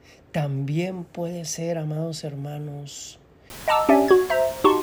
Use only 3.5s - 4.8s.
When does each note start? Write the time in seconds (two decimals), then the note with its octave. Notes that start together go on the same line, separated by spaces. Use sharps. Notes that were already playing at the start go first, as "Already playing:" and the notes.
3.68 D#5 F#5 A5 A#5 D6 E6
3.89 C#4 D4 G4 D5 E5 G#5
4.08 F#4 G#6
4.30 C5 E5 A#5
4.64 D#4 F#4 G4 A5 C6 C#6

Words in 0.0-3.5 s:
también puede ser, amados hermanos,